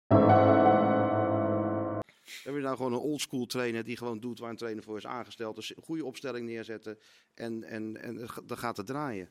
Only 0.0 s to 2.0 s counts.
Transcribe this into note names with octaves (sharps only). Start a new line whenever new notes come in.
A1 G#2 E3 A3 E4 E5
F#5
E5
F#5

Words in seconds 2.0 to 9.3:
Dan heb je nou gewoon een oldschool trainer die gewoon doet waar een trainer voor is aangesteld. Dus een goede opstelling neerzetten en, en, en dan gaat het draaien.